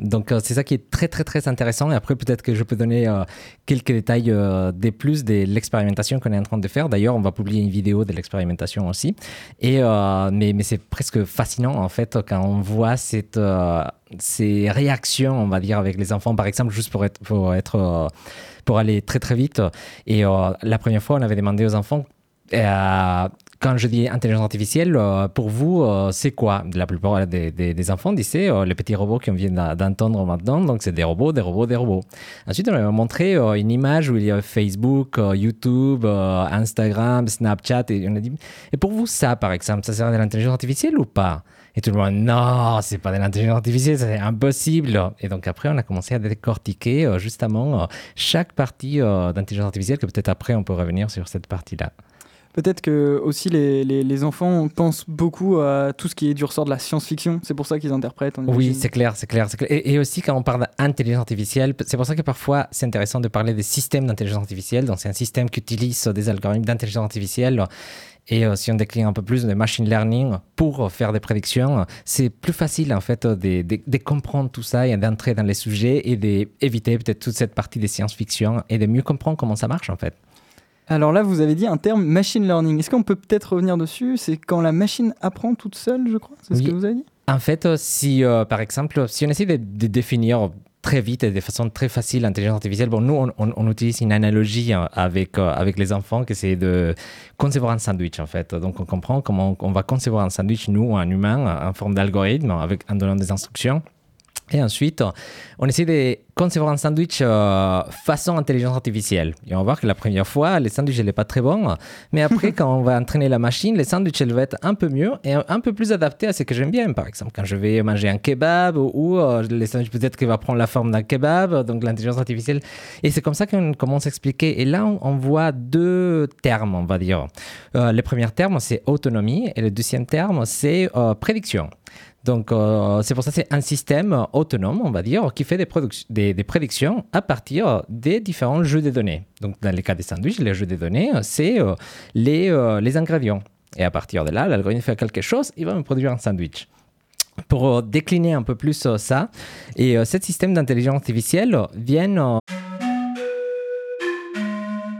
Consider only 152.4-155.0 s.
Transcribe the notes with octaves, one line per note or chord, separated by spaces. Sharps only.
F#3
B3
B4
F4
G#3